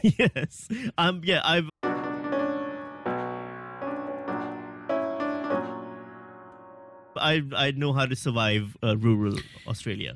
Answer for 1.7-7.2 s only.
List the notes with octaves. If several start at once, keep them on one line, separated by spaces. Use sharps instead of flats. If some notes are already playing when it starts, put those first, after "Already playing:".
C#2 B2 F#3 D4 F#4
D4
D4
C#4
D4
B1 B2 F#3
C#4
D4
C#4
A#1 A#2 F#3 D4
C#4 E4
D4
D4
A#2 F#3 C#4